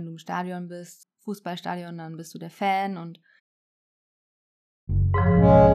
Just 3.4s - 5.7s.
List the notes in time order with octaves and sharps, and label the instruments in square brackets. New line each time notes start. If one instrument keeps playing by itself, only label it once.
[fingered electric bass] F#1
[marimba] G#2 C#3 F3
[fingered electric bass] B1 [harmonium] G#3 C#4